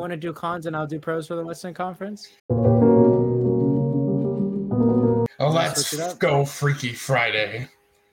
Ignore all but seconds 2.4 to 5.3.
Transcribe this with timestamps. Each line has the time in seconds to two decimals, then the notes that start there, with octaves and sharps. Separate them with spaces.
2.49 A#2 B4
2.57 C#5
2.64 A#2 G4 B4
2.81 F#3 A#3 C#4
2.97 B2
3.13 B2 B3
3.28 F#3
3.44 G3 A#3 C#4
3.60 C#3
3.77 C#3
3.93 C#3
4.07 G3
4.24 G3
4.39 G3
4.56 G3
4.71 A#2 B3
4.80 A#3
4.87 F#3 B3
5.03 A#2 A#3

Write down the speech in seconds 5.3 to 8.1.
Oh, Let's let's it up. go Freaky Friday.